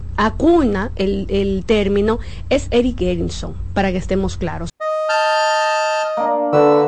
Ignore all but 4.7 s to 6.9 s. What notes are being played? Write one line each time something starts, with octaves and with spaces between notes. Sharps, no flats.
D#5
A5 F6 G6
A#3 D4
D3 F#4 B4 E6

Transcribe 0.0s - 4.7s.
acuna el, el, término es Eric Erickson, para que estemos claros.